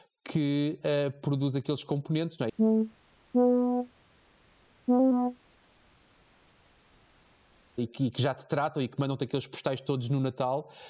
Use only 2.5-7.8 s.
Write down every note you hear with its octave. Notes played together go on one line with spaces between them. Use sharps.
A3
B3
B3
C4
B3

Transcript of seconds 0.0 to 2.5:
que uh, produz aqueles componentes é?